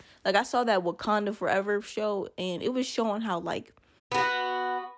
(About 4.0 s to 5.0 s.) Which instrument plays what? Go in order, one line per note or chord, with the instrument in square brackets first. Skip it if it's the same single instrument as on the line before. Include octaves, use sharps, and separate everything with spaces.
[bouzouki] B3 F#4